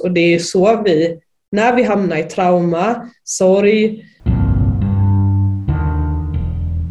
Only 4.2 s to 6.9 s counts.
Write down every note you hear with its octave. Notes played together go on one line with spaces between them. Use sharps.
G1 C2 F2 A#2
G2
D#2 D3 D#3
E1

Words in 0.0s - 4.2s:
Och det är så vi, när vi hamnar i trauma, sorg,